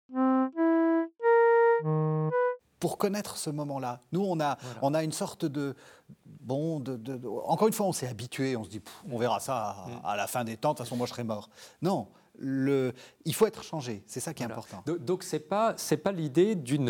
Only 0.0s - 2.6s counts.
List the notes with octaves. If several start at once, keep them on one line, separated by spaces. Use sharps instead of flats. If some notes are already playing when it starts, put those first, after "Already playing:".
C4
E4
A#4
D#3
B4